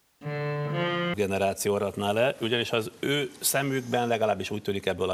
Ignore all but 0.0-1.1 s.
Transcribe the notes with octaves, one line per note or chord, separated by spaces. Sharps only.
D3
F3